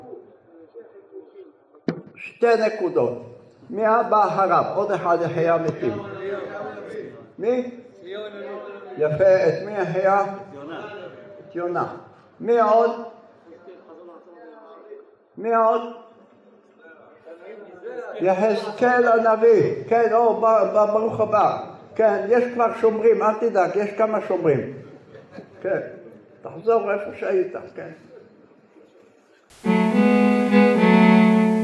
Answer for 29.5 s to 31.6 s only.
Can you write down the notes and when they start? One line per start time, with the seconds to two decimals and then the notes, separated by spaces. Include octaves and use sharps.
29.65 F#3 A3
29.94 G#3 B3
30.50 G#3 B3
30.78 F#3 A3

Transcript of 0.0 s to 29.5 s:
שתי נקודות. מי הבא אחריו? עוד אחד יחיה מתים. מי? יפה, את מי יחיה? את יונה. מי עוד? מי עוד? יחזקאל הנביא, כן, או, ברוך הבא. כן, יש כבר שומרים, אל תדאג, יש כמה שומרים. כן, תחזור איפה שהיית, כן.